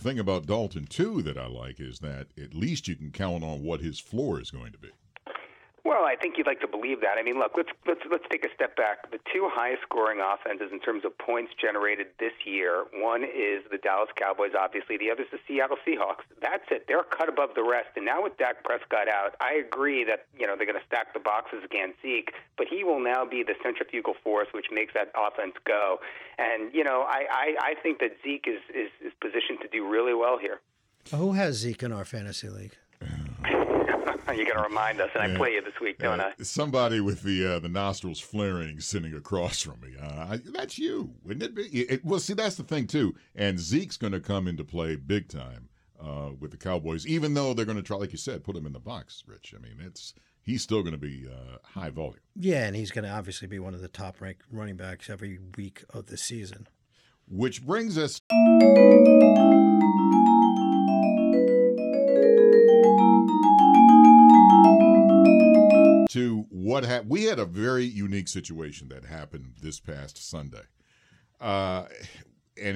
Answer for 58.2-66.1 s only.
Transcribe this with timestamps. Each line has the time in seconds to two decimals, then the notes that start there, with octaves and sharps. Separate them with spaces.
58.30 A#3 E5
58.46 E4
58.61 G#3 C#5
58.76 B3 D#4 B4
58.91 A#3 C#5
59.06 D#4 D#5
59.21 G#3 E5
59.36 C#4 E4 G5
59.52 G#3
59.67 D#4
59.81 G3 A#5
59.97 C#4 E4
60.11 A#3 G#5
60.26 E4 A#5
60.41 G3 G5
60.56 C#4 E4 G5
60.72 G3 G5
60.87 B3 E4 E5
61.02 A#3 D#5
61.17 C#4 E4
61.33 G3 B4
61.48 B3 E4 B4
61.63 A#3
61.77 C#4 E4 D#5
61.92 G#3 C#5
62.07 C#4 E4 B4
62.16 G#4
62.22 G#3 A#4
62.38 B3 D#4 G#4
62.53 G3 A#4
62.68 A#3 E4 G5
62.83 G3 G#5
62.98 A#3 E4 A#5
63.13 G#3
63.28 D#4 A#5
63.43 G3 G#5
63.58 C#4 E4 G5
63.74 A#3 G#5
63.89 D#4 G#5
64.04 A#3 G#5
64.19 D#4
64.30 A#5
64.34 G3 G#5
64.50 C#4 E4 G5
64.64 G#3 E5
64.80 B3 E4
64.94 G3
65.09 C#4 E4
65.25 A#3 D#5
65.40 D#4 D#5
65.54 G#3 D#5
65.70 C#4 E4 D#5
65.85 G#3 E5